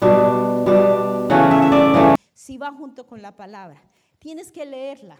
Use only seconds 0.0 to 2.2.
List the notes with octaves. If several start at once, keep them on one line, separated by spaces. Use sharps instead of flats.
B2 G3 D4
B2 G3 D4
C#3 E3 A3 C#4 F#5
E5
E5
D5
C#3 E3 A3 C#4